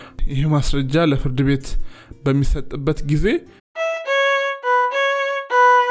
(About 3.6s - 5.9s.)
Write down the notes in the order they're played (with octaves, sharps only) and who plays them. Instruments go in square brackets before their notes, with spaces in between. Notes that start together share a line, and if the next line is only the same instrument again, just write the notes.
[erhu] E5
C#5
B4
C#5
B4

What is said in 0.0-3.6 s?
ይህ ማስረጃ ለፍርድ ቤት በሚሰጥበት ጊዜ